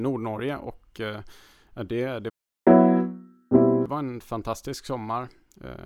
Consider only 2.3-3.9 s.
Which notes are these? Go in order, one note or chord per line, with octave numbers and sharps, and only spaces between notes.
F#3 B3 E4
B2 G3 C4 E4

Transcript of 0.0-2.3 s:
Nordnorge och eh, det, det